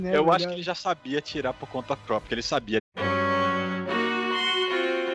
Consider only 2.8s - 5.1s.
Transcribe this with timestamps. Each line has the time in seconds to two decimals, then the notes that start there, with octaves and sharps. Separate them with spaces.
2.97 G2 F#3 C#4
3.88 A#3 D#4 F#4
4.32 C6
4.69 C4 F4